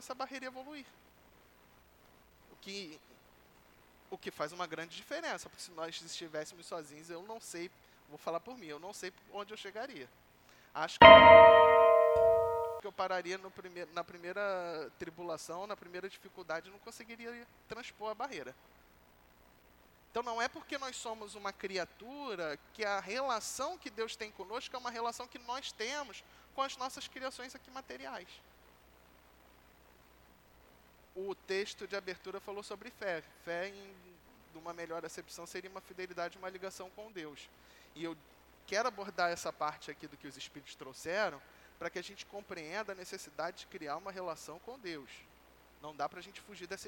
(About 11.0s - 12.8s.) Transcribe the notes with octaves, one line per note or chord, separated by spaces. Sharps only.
A#4 D#5 E5 C6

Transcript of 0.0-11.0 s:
essa barreira e evoluir. O que, o que faz uma grande diferença, porque se nós estivéssemos sozinhos, eu não sei, vou falar por mim, eu não sei onde eu chegaria. Acho